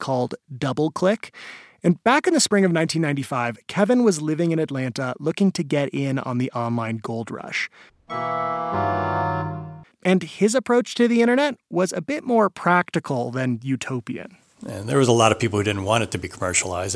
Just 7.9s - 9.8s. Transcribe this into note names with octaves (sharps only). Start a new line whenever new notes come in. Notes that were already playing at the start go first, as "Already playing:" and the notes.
B2 E3 A#3 E5 C#6
G2 D#3 F#3 G3 F4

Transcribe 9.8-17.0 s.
And his approach to the internet was a bit more practical than utopian. And there was a lot of people who didn't want it to be commercialized.